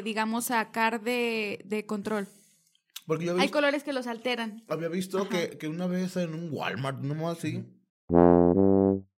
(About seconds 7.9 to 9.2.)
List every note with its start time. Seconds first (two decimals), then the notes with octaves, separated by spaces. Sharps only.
8.12 F2
8.55 G2